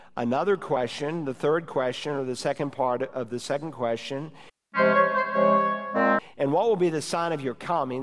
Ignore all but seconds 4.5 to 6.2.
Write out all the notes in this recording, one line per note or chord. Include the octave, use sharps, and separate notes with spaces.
C3 F3 G#3 C#4 C5
C#5
C5
C3 F3 G#3 C#4 C#5
A#2 G#3 C4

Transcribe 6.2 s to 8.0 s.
And what will be the sign of your coming?